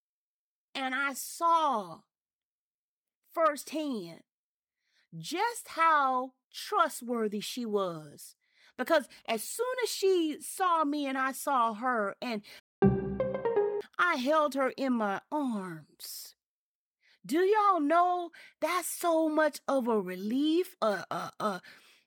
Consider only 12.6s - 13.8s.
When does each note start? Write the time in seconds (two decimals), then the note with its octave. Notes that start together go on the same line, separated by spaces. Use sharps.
12.82 C#2 C3 G3 G4
13.20 C5
13.34 C5
13.45 A#4
13.56 G#4